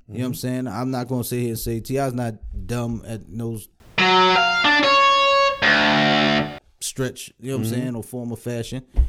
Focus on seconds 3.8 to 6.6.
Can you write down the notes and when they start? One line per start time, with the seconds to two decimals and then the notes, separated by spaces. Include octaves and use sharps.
3.99 F#3
4.36 F5
4.65 D4
4.84 C#5
5.63 D2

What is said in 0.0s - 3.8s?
You know what I'm Mhm. saying? I'm not going to sit here and say T.I. is not dumb at no